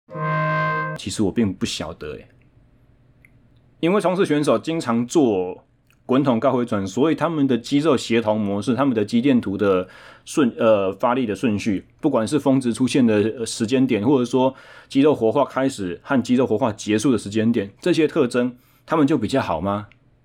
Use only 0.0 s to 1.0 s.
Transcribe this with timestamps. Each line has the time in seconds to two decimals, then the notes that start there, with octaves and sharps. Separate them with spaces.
0.12 D#3 C5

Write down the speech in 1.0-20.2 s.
其实我并不晓得诶，因为冲刺选手经常做滚筒高回转，所以他们的肌肉协同模式、他们的肌电图的顺呃发力的顺序，不管是峰值出现的时间点，或者说肌肉活化开始和肌肉活化结束的时间点，这些特征他们就比较好吗？